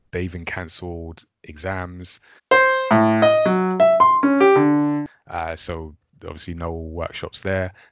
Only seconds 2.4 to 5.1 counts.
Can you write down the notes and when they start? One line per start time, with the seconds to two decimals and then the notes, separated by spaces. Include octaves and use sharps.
2.51 C5
2.91 A2
3.22 D#5
3.45 F#3
3.80 E5
4.00 C6
4.23 C#4
4.40 G4
4.56 D3